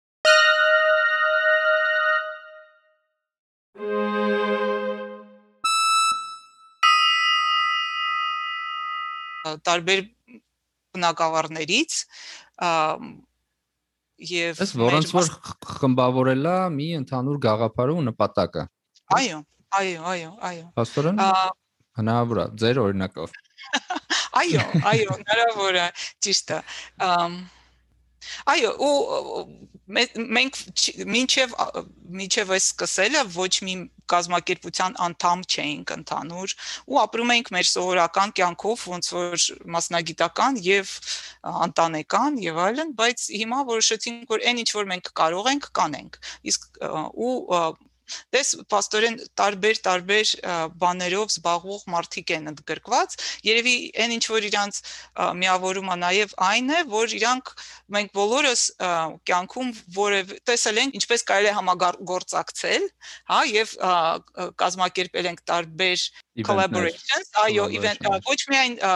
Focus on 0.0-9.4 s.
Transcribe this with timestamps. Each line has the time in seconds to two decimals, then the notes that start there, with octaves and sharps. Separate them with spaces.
0.25 D#5 F6 F#6 A#6
3.79 G#3 C5
5.65 E6
6.83 D#6 E6 B6 D#7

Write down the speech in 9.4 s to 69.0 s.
տարբեր բնակավարներից եւ Ես որոնց որ խմբավորել է մի ընդհանուր գաղափարը ու նպատակը Այո այո այո այո Հաստորեն հնարավոր է ձեր օրինակով Այո, այո, հնարավոր է, ճիշտ է։ Այո, ու մենք մինչև մինչև այս սկսելը ոչ մի կազմակերպության անդամ չէինք ընդհանուր ու ապրում էինք մեր սովորական կյանքով ոնց որ մասնագիտական եւ ընտանեկան եւ այլն, բայց հիմա որոշեցինք որ այն ինչ որ մենք կարող ենք կանենք։ Իսկ ու դες աստորեն տարբեր տարբեր բաներով զբաղվող մարդիկ են ընդգրկված երևի այն ինչ որ իրանց միավորում է նաև այն է որ իրանք մենք բոլորս կյանքում որև տեսել ենք ինչպես կարելի է համագործակցել հա եւ կազմակերպել ենք տարբեր collaborations այո event ոչ միայն